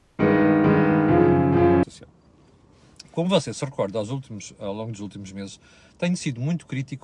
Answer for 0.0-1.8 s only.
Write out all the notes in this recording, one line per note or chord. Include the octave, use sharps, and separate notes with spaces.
G2 D#3 G#3 B3
G2 D#3 G#3 B3
F#2 C#3 F3
F#2 C#3 F3